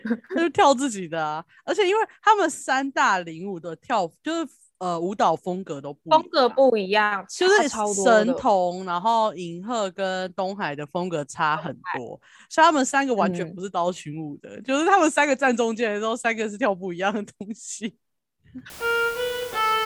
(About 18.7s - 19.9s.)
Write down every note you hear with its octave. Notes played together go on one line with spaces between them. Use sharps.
A#4
B4
A4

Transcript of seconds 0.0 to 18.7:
他就跳自己的啊。而且因为他们三大领舞的跳，就是呃舞蹈风格都不一风格不一样，就是神童，然后银赫跟东海的风格差很多，所以他们三个完全嗯不是刀群舞的，就是他们三个站中间的时候，三个是跳不一样的东西。